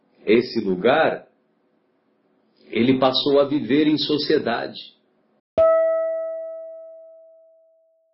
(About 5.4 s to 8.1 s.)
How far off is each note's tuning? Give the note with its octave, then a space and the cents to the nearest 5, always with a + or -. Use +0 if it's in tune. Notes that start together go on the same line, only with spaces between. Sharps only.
E5 -20